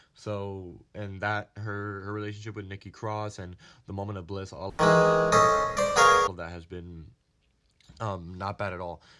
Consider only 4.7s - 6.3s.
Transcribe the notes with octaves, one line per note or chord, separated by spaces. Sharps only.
D#3 E3 G#3
C#4 A4 C5 D#5
C5 D5
B3 G#4 A#4 C#5 F5